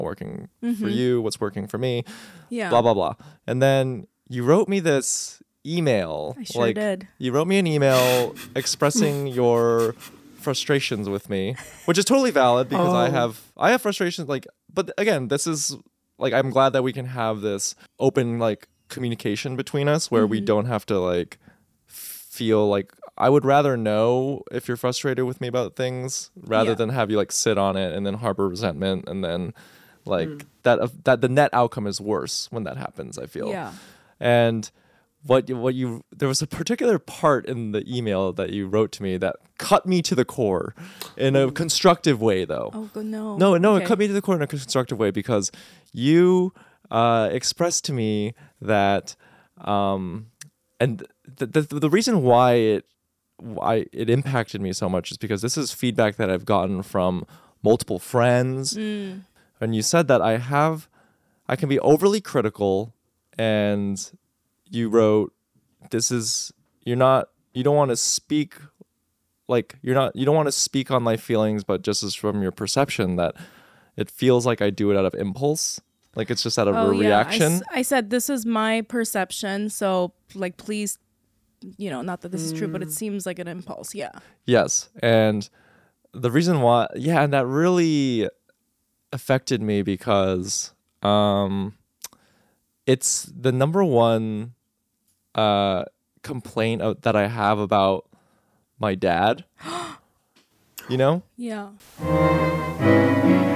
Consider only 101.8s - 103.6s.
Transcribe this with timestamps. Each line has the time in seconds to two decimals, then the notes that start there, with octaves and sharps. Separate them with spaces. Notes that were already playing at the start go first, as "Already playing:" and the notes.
102.00 E2 D#3 C5
102.78 G#2 C3 C#4 E4 B4 D#5
103.20 F#3 B3 C#4 D4 E4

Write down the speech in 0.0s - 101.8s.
working for you, what's working for me." Mm-hmm. yeah Blah blah blah. And then you wrote me this email. I sure like did. you wrote me an email expressing your frustrations with me, which is totally valid because I Oh. have I have frustrations like but again, this is like I'm glad that we can have this open like communication between us where we don't have to like feel like I would rather know if you're frustrated with me about things rather Yeah. than have you like sit on it and then harbor resentment and then like that uh, that the net outcome is worse when that happens. I feel. Yeah. And what what you there was a particular part in the email that you wrote to me that cut me to the core in a constructive way though. Oh no. No, no, Okay. it cut me to the core in a constructive way because you uh, expressed to me that, um, and the, the the reason why it why it impacted me so much is because this is feedback that I've gotten from multiple friends, Mm. and you said that I have, I can be overly critical, and you wrote, this is you're not you don't want to speak like you're not you don't want to speak on my feelings but just as from your perception that it feels like i do it out of impulse like it's just out of Oh, a yeah. Reaction I, said this is my perception, so like please, you know, not that this is true, but it seems like an impulse. Yeah. yes and the reason why yeah and that really affected me because um it's the number one uh complaint that i have about my dad you know Yeah.